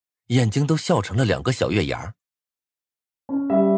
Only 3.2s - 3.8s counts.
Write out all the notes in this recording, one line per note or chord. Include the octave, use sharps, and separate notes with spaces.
C#4
G3 E5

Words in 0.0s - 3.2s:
眼睛都笑成了两个小月牙